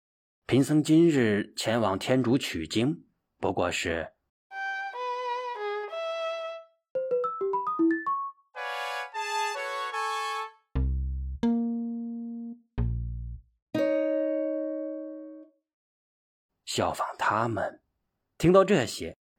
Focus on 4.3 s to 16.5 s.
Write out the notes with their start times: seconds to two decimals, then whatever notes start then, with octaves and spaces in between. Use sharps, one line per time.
4.53 G5
4.96 B4
5.58 G#4
5.90 E5
6.95 C5
7.11 B4
7.24 E6
7.41 G4
7.53 B5
7.67 D#6
7.79 E4
7.91 A6
8.07 C#6
8.56 B4 C#5 D5 F5 F#5 G#5
9.15 G#4 A5
9.55 F#4 A4 B4 C#5
9.92 A4 G#5 C#6
10.76 C2
11.43 A#3
12.78 A#1
13.74 D#4 C#5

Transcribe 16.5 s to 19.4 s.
效仿他们。听到这些，